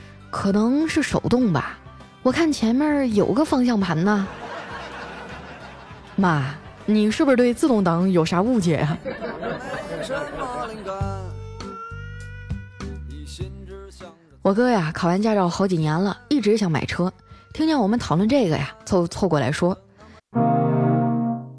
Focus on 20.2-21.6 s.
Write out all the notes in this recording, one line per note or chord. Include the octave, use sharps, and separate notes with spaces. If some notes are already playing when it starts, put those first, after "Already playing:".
C3 D#3 A#3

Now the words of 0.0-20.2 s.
：“可能是手动吧，我看前面有个方向盘呢。”妈，你是不是对自动挡有啥误解呀？我哥呀，考完驾照好几年了，一直想买车。听见我们讨论这个呀，凑凑过来说